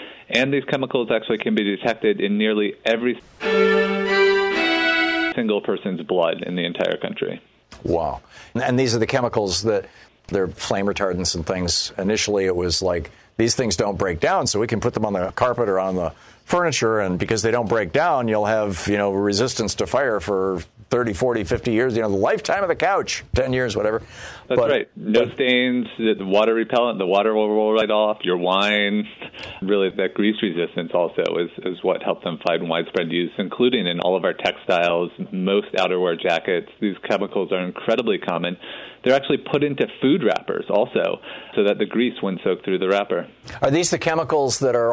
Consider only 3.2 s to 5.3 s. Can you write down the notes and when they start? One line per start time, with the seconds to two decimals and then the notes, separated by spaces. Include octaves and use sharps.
3.40 G3 A4
4.05 G4 B5
4.51 E4 E5 F#5